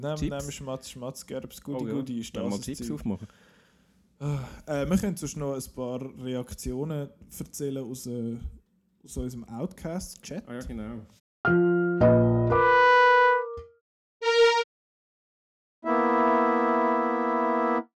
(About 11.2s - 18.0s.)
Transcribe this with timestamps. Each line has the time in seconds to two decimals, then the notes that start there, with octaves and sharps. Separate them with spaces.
11.45 F3 F6
12.00 A#1 B4 D#5
12.50 A#4 B4 D6
14.21 A#4
15.85 A#3 B3 E4 E5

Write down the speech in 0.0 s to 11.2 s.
Nehmen, Chips. nehmen Schmatz, Schmatz, Gerbs, Oh, Gudi, ja. Gudi, Wollen wir mal Chips aufmachen. Äh, wir können sonst noch ein paar Reaktionen erzählen aus, äh, aus unserem Outcast-Chat. Ah ja, genau.